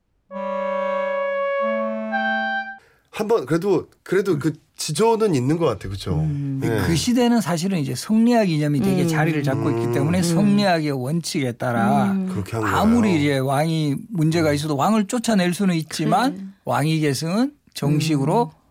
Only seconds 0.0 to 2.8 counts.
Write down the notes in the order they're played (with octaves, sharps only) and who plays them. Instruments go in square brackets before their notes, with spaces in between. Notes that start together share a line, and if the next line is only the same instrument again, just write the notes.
[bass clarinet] G3 [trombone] C#5
[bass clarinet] A3
[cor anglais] G5